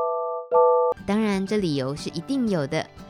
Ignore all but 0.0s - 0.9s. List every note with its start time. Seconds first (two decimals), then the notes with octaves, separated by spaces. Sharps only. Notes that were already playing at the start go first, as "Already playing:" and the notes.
Already playing: B4 E5 A5 D6
0.52 B4 E5 A5 D6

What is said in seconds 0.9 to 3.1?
当然，这理由是一定有的。